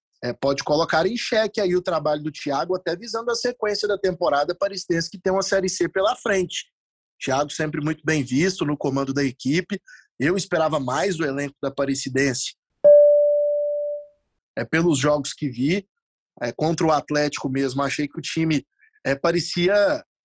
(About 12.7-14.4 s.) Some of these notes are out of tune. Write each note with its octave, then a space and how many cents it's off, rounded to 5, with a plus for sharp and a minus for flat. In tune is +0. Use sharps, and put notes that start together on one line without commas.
D5 -5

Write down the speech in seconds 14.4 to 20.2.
é, pelos jogos que vi. É, contra o Atlético mesmo, achei que o time é, parecia